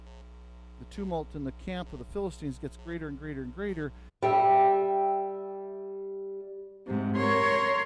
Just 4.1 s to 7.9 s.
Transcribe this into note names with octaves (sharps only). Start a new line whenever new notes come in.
G3 G4 E5
G#2 C3
A#4 C#5 C6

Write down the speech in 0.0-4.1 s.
the tumult in the camp of the Philistines gets greater and greater and greater.